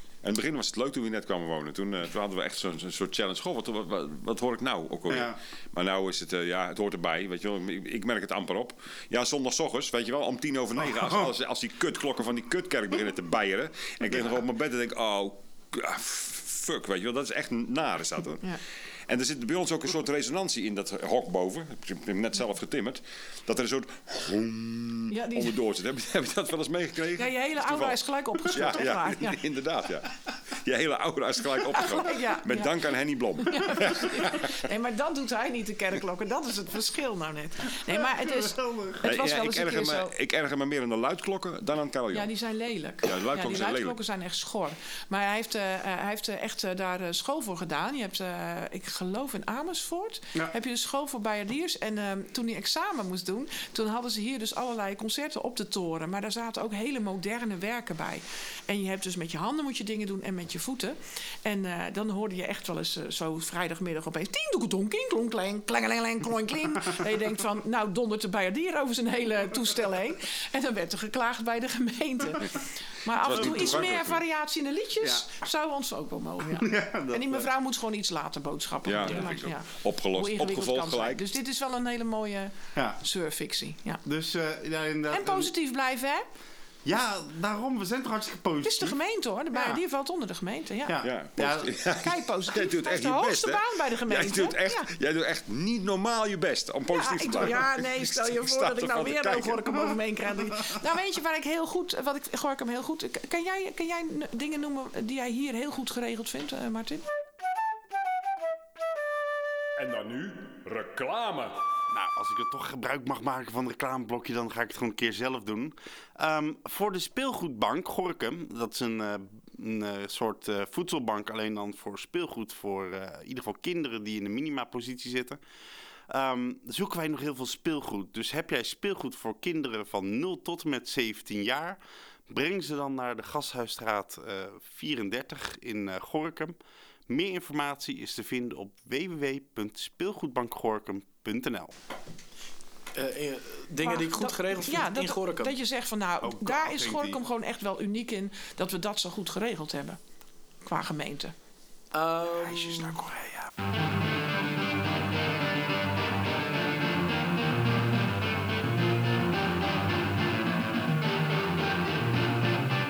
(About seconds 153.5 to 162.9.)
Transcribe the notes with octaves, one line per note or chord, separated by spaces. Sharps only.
G2
D#3 A3
G2
D#3 A3
D3
G3 D4
D3
G3 D4
G2
D#3 A#3 D#4
G2
D#3 A#3 D#4
D3
G3 D4
D3
G3 D4
G2
D3 G3 A#3 D#4
G2
D3 G3 A#3 D#4
D3
F3 A3 D4
D3
F3 A3 D4
F2
D#3 A#3
F2
D#3 A#3
A#2
G3 A#3
A#2
G3 A#3
G2
D3 A3
G2
D3 A3
A#2
F3 A#3 F4
A#2
F3 A#3 F4
F2
D#3 G3 D4 G4
F2
D#3 G3 D4 G4
G2
D#3 A3 D4 F4
G2
D#3 A3 D4 F4
A2
F3 A#3
A2
F3 A#3
D#3
A3 D4 G4
D#3
A3 D4 G4
F2
D#3 A3 D#4 G4
F2
D#3 A3 D#4 G4
A#2
F3 A3 D4 F4
A#2
F3 A3 D4 F4
C3
G3 D4 G4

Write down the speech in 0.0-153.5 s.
In het begin was het leuk toen we net kwamen wonen. Toen, eh, toen hadden we echt zo'n soort challenge. Goh, wat, wat, wat, wat hoor ik nou ook alweer? Ja. Maar nou is het, eh, ja, het hoort erbij. Weet je wel. Ik, ik merk het amper op. Ja, zondagochtends, weet je wel, om tien over negen. Als, als, als die kutklokken van die kutkerk beginnen te bijeren. En ik lig nog op mijn bed en denk, oh, ah, fuck, weet je wel. Dat is echt naar, is dat dan. Ja. En er zit bij ons ook een soort resonantie in dat hok boven. Ik heb hem net zelf getimmerd. Dat er een soort hom Ja, die- onderdoor zit. Heb je, heb je dat wel eens meegekregen? ja, je hele aura is gelijk opgeschud. Ja, toch? Ja. inderdaad, ja. Je hele aura is gelijk opgegaan. Ja, Met ja. dank aan Henny Blom. Nee, maar dat doet hij niet, de kerkklokken. Dat is het verschil nou net. Nee, maar het, is, het Nee, was ja, wel ik, eens erger me, zo... ik erger me meer aan de luidklokken dan aan het carillon. Ja, die zijn lelijk. Ja, de luidklokken die zijn luidklokken zijn echt schor. Maar hij heeft, eh, eh, hij heeft eh, echt daar eh, school voor gedaan. Je hebt, eh, ik geloof in Amersfoort, Ja. heb je een school voor Bayerdiers. En eh, toen hij examen moest doen, toen hadden ze hier dus allerlei concerten op de toren. Maar daar zaten ook hele moderne werken bij. En je hebt dus met je handen moet je dingen doen en met je voeten. En eh, dan hoorde je echt wel eens eh, zo vrijdagmiddag opeens... Tien doeketonk, kling, klonk, kling, klengelengeling, kloing, kling. En je denkt van, nou dondert de Bayerdier over zijn hele toestel heen. En dan werd er geklaagd bij de gemeente. Maar af en toe iets meer variatie in de liedjes zou ons ook wel mogen. Ja. en die mevrouw moet gewoon iets later boodschappen Ja, Maar, ja. Opgelost, opgevolgd gelijk. Dus dit is wel een hele mooie Ja. surfictie. Ja. Dus ja, inderdaad. En positief blijven, hè? Ja, daarom. We zijn toch hartstikke Het positief. is de gemeente, hoor. De Ja. die valt onder de gemeente, ja. Ja. Ja. Kijk, positief. Jij doet echt is de je hoogste best, baan bij de gemeente. Jij doet, echt, Ja. jij doet echt niet normaal je best om positief Ja, te ik, blijven. ja, nee, stel je Ik voor dat ik nou weer een Gorkum over me heen krijg. Nou, weet je waar ik heel goed, wat ik Gorkum heel goed. Kan jij, kan jij dingen noemen die jij hier heel goed geregeld vindt, eh, Martin? En dan nu reclame. Nou, als ik er toch gebruik mag maken van een reclameblokje, dan ga ik het gewoon een keer zelf doen. Ehm, voor de speelgoedbank Gorkum, dat is een, eh, een eh, soort eh, voedselbank, alleen dan voor speelgoed voor in ieder geval kinderen die in de minimapositie zitten. ehm, zoeken wij nog heel veel speelgoed. Dus heb jij speelgoed voor kinderen van 0 tot en met 17 jaar? Breng ze dan naar de Gasthuisstraat eh 34 in Gorkum. Meer informatie is te vinden op www.speelgoedbankgorkum.nl. Eh, eh, dingen Maar die ik goed dat- geregeld vind ja, in dat, Gorkum. Dat je zegt van nou, Oh, daar is Gorkum die. gewoon echt wel uniek in dat we dat zo goed geregeld hebben. Qua gemeente. Ehm, naar Korea.